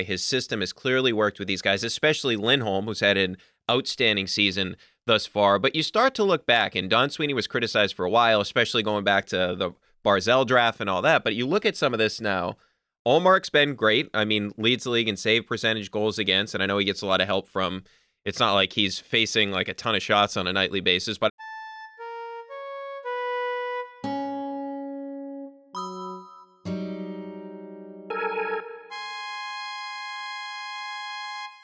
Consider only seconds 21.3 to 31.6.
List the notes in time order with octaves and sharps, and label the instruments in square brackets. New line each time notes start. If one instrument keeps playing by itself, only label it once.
[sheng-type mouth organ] A5
A#4
C#5
B4
[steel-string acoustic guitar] C#4
[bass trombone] F#3 [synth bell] B5 D#6 E6
[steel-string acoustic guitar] F#3 G3 D#4
[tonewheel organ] A4 A#4 G#5
[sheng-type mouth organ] G#5 C6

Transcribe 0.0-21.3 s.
His system has clearly worked with these guys, especially Lindholm, who's had an outstanding season thus far. But you start to look back, and Don Sweeney was criticized for a while, especially going back to the Barzal draft and all that. But you look at some of this now. Ullmark's been great. I mean, leads the league in save percentage, goals against, and I know he gets a lot of help from. It's not like he's facing like a ton of shots on a nightly basis, but